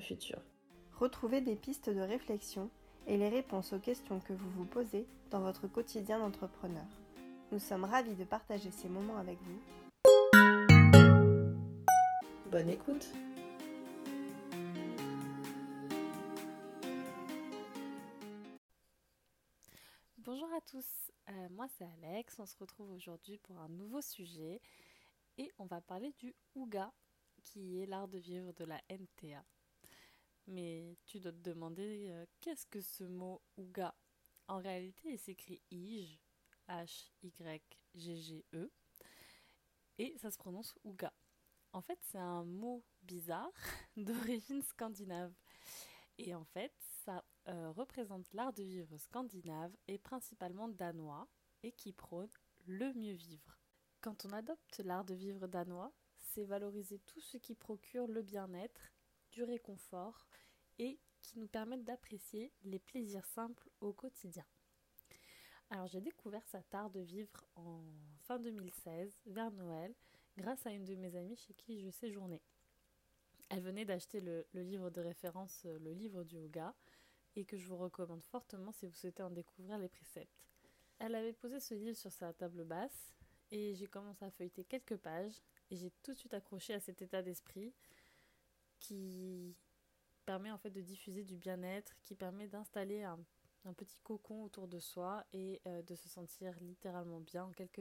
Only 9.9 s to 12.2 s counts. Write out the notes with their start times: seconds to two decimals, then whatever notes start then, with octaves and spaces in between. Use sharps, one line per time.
10.05 G#4 C5
10.33 G#3 B5 F6 F#6 G#6 A#6
10.69 G2 D#3 A#3 C#7
10.93 G#2 E3 A#3 G#4 C#5 F6
11.88 F#5